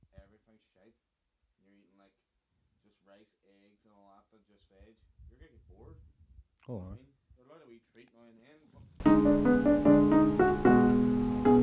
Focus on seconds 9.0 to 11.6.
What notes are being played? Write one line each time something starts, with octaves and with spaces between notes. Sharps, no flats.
D3 G#3 D#4
D4
B3
D4
D3 G#3 D4
D#4
F#4
B2 G#3 F#4
B2 G#4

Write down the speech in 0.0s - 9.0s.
everything shite, and you're eating like just rice, eggs, and all that, but just veg, you're gonna get bored. Oh, I aye. mean, you're allowed to eat treat now and then, but